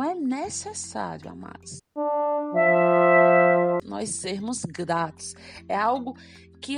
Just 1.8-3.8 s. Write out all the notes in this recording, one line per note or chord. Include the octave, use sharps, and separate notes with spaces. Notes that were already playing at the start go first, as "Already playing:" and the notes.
D4
F3 E5